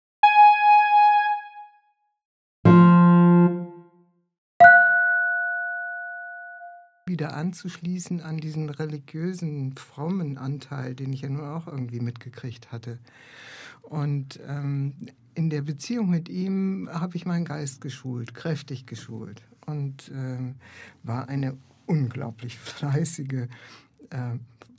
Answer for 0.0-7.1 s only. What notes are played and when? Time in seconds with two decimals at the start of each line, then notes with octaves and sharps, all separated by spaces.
0.23 G#5
2.65 F3
4.60 F5 F#6